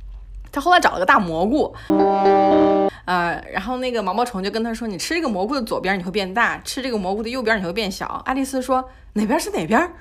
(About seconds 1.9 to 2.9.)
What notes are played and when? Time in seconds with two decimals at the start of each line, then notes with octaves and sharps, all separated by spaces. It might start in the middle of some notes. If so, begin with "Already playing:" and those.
Already playing: G3 D#4
1.99 G4
2.25 G4
2.51 D#4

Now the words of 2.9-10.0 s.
呃，然后那个毛毛虫就跟他说：“你吃这个蘑菇的左边你会变大，吃这个蘑菇的右边你会变小。”爱丽丝说：“哪边是哪边？”